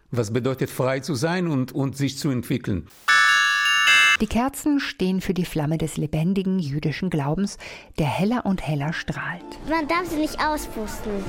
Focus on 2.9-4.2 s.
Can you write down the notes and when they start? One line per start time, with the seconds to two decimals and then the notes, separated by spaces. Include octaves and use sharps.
3.08 D6 E6 F#6 G#6 A6 C#7
3.27 F#6 G#6 F7
3.65 F7
3.87 G6 G#6 C7 E7 F#7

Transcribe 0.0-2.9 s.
Was bedeutet frei zu sein und, und sich zu entwickeln?